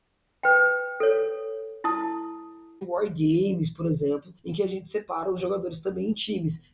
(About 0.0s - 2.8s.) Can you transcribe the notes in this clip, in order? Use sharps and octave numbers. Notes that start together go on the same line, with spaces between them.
B4 G5
A4 C#5
E4 A5 D#6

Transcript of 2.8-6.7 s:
wargames, por exemplo, em que a gente separa os jogadores também em times.